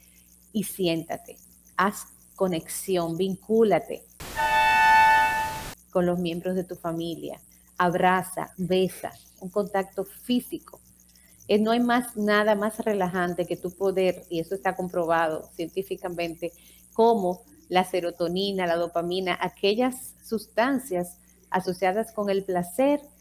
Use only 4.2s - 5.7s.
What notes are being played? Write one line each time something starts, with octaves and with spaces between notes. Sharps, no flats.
D#5 F#5 A5